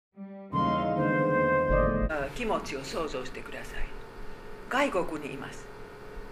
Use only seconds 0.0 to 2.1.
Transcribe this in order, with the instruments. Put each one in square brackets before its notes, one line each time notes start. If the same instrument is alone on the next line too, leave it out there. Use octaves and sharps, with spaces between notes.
[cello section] G3
[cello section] D#2 D#4 F5 [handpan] C#3 E3 G3 [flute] C6
[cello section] E2 [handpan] D3 D#3 G#3 [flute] C5
[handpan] A#3
[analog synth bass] G1 [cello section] A2 F3 [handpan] A3 D5 D#5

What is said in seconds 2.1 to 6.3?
気持ちを想像してください。外国にいます。